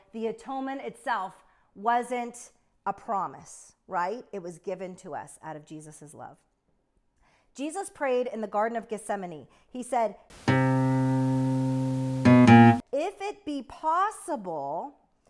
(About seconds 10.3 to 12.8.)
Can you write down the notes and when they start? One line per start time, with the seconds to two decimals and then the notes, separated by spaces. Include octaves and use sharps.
10.48 C3
12.25 B2
12.47 A#2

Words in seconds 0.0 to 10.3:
the atonement itself wasn't a promise, right? It was given to us out of Jesus' love. Jesus prayed in the Garden of Gethsemane. He said,